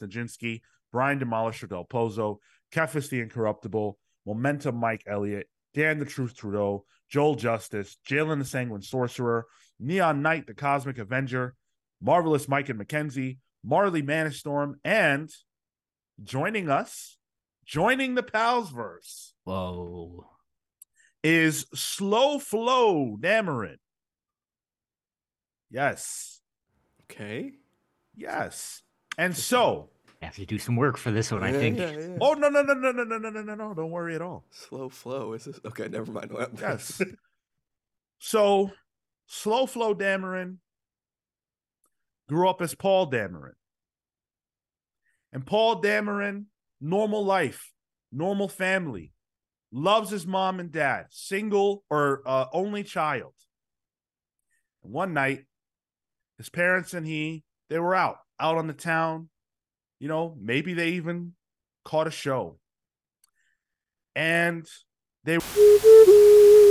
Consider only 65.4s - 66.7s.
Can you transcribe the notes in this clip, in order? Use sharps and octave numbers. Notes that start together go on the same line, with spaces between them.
G#4
A4
F#4
G#4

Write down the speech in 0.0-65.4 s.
Nijinsky, Brian Demolisher Del Pozo, Kefis the Incorruptible, Momentum Mike Elliott, Dan the Truth Trudeau, Joel Justice, Jalen the Sanguine Sorcerer, Neon Knight the Cosmic Avenger, Marvelous Mike and Mackenzie, Marley Manistorm, and joining us, joining the Palsverse Whoa. Is Slow Flo Dameron. Yes. Okay. Yes. And so, I have to do some work for this one, I think. yeah, yeah. oh no, no, no, no, no, no, no, no, no, no. Don't worry at all. Slow flow. Is this okay? Never mind. Yes. so Slow Flo Dameron grew up as Paul Dameron. And Paul Dameron, normal life, normal family, loves his mom and dad, single or uh, only child. And one night, his parents and he, they were out, out on the town. You know, maybe they even caught a show. And they